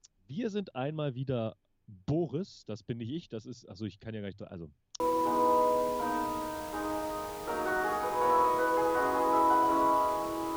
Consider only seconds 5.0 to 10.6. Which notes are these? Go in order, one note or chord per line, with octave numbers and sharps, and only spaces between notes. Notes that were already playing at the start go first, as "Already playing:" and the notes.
Already playing: F#3 B3 E4
G#3 B3 D#4
A#3 D#4
G#3 D#4
F#3 A#3 D#4 A#4
F#4
G#4
B4
A#3 E4 C#5
E5
D#5
B4
G#4
G#3 C#4 E4 F#4
G#4
E5
F#5
G#3 C#4 E4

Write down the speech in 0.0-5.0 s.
Wir sind einmal wieder Boris, das bin nicht ich, das ist, also ich kann ja gar nicht, also